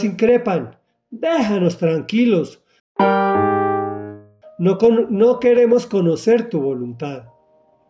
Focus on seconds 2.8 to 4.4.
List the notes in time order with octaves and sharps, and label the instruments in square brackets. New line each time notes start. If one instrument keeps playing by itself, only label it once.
[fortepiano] G3 A#4 G5 [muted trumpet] G4
[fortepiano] G#2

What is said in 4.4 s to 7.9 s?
no, queremos conocer tu voluntad.